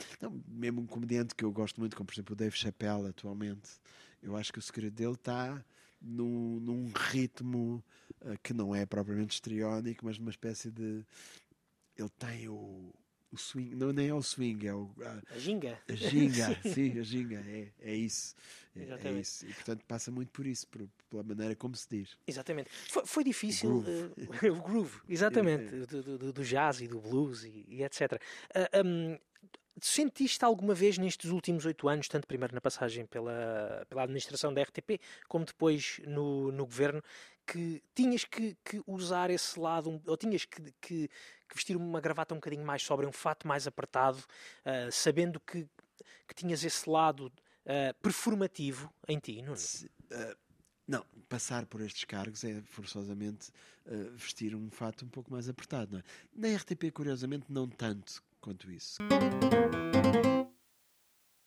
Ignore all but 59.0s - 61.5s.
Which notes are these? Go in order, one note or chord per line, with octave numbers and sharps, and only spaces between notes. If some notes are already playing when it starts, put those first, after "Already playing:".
Already playing: G#3
G3 C#4
C4
C3
C4
E2 A#3
E3
G2 C4
C4
E3 A#3
C4